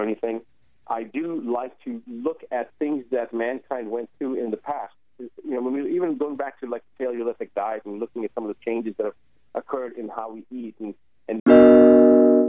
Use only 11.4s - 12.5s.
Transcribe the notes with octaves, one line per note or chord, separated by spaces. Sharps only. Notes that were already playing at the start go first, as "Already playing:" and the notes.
B3 D4 F#4 A#4 D#5